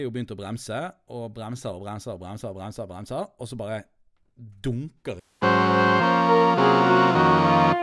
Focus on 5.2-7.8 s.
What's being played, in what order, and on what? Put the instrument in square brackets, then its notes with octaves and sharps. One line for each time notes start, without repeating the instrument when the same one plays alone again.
[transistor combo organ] G#2 F#3 C#4 [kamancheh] C5
[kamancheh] C5
[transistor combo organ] F3 A#3 C#4
[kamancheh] A#4
[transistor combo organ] C3 F#3 A#3 C#4 F4 [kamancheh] G#4
[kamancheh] F#4
[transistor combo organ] F2 D#3 A#3 C#4 [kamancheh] F#4
[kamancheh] F4